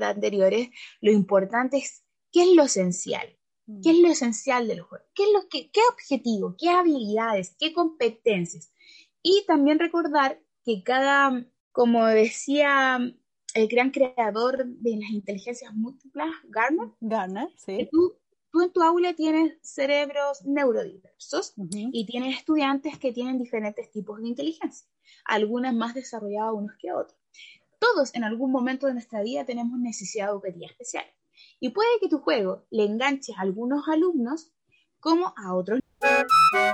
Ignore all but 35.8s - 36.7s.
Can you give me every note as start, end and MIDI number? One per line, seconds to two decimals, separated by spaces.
36.03 36.21 59
36.03 36.21 60
36.03 36.21 69
36.03 36.21 71
36.03 36.21 73
36.03 36.21 80
36.30 36.49 87
36.30 36.49 88
36.54 36.70 56
36.54 36.70 67
36.54 36.70 78